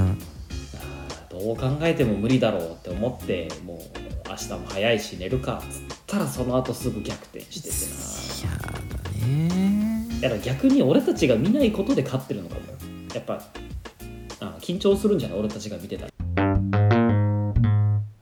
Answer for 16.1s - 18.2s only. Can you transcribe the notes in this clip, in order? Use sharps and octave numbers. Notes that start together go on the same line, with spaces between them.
F2
G2
G2
G#2
A#2
G#2
A#2
G#2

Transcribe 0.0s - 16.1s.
どう考えても無理だろうって思ってもう明日も早いし寝るかっつったらその後すぐ逆転しててな。やだねだから逆に俺たちが見ないことで勝ってるのかも。やっぱあ緊張するんじゃない？俺たちが見てたら。